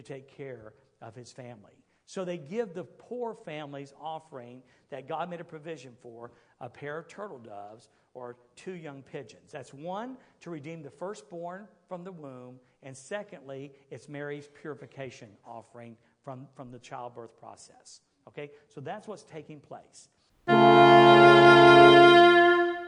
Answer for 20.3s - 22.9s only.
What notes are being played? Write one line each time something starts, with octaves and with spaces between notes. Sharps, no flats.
C#3 A3 F4